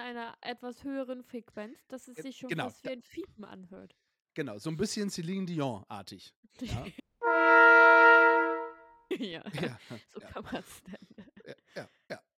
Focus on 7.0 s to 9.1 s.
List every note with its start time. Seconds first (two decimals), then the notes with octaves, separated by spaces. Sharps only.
7.24 E4 A#4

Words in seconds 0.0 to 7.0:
einer etwas höheren Frequenz, dass es sich schon genau, fast wie ein Fiepen anhört. Genau, so ein bisschen Celine Dion-artig. Ja.